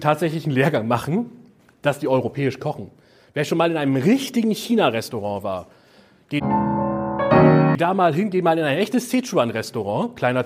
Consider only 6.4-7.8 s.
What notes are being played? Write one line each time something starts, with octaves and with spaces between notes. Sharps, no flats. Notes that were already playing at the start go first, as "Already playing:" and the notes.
Already playing: E2 C#3 G#3 C#4 C6
A5
C#5
C#5
D#2 D#3 F#3 C#4 D#5